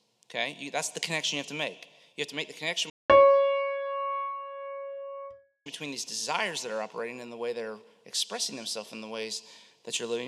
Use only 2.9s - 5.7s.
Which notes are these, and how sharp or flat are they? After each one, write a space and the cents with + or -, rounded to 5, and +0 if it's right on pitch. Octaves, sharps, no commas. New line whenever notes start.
C#5 -5